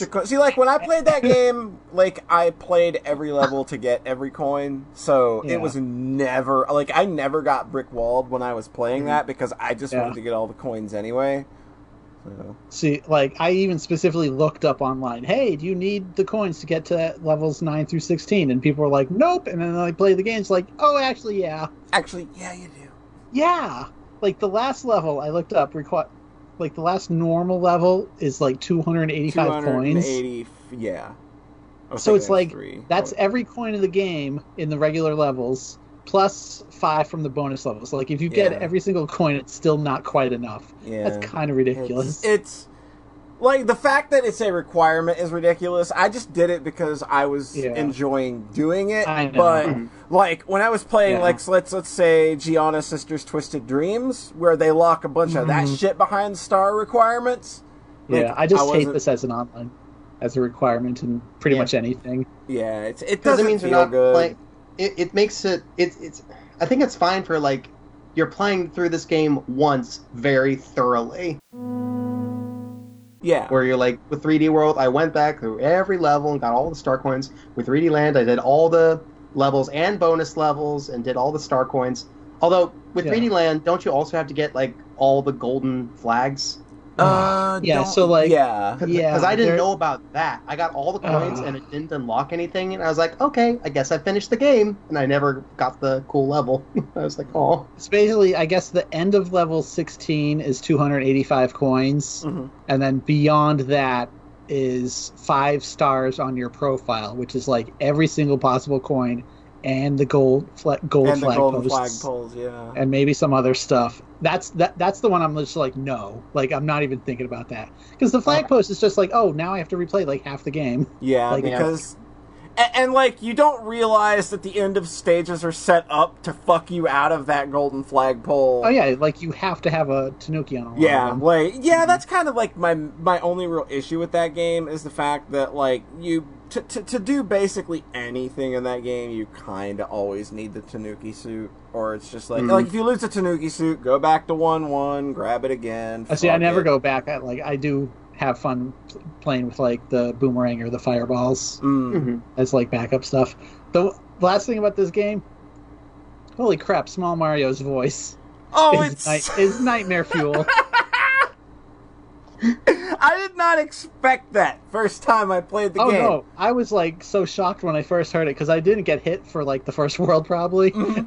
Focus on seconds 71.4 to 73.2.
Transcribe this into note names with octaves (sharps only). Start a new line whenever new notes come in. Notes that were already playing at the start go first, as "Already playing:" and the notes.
A2 B3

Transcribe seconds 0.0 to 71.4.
Co- See, like when I played that game, like I played every level to get every coin, so Yeah. it was never like I never got brick walled when I was playing Mhm. that because I just Yeah. wanted to get all the coins anyway. See, like I even specifically looked up online. Hey, do you need the coins to get to levels nine through sixteen? And people were like, nope. And then I play the game. It's like, oh, actually, yeah, actually, yeah, you do. yeah. Like the last level I looked up require, like the last normal level is like two hundred eighty-five coins. 280, yeah. So it's like three. that's Oh, every coin of the game in the regular levels plus five from the bonus levels. Like if you get Yeah. every single coin, it's still not quite enough. yeah. That's kind of ridiculous. It's, it's like the fact that it's a requirement is ridiculous. I just did it because I was Yeah. enjoying doing it. I know. But Mhm. like when I was playing, Yeah. like let's let's say Giana Sisters Twisted Dreams, where they lock a bunch of that Mhm. shit behind star requirements. Like, yeah, I just I hate this as an online, as a requirement in pretty Yeah. much anything. Yeah, it's, it doesn't it means feel you're not good. playing. It, it makes it. It's it's. I think it's fine for like you're playing through this game once very thoroughly.